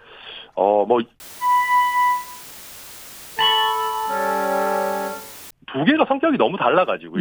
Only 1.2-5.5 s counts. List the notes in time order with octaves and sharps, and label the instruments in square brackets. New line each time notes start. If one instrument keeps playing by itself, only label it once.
[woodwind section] B5
[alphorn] A4 [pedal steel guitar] A5 B5 C#6
[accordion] G3 C#4